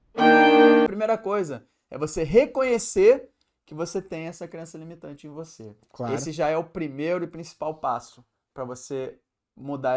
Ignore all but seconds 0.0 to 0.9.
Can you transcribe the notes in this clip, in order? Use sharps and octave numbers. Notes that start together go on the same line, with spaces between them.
D#3 A#3 D4 G5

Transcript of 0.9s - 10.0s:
primeira coisa é você reconhecer que você tem essa crença limitante em você. Claro. Esse já é o primeiro e principal passo para você mudar